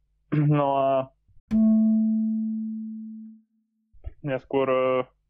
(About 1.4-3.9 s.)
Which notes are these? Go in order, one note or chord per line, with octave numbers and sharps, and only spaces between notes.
A3 B3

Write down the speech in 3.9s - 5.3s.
neskôr e,